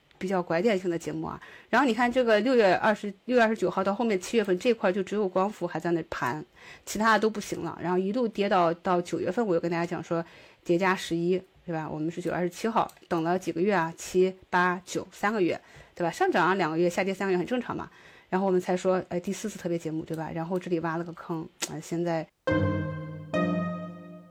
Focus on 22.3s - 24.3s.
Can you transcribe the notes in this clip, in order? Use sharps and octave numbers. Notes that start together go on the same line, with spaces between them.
G2 D#3 C5 C6
G2 F3 D#5 D#6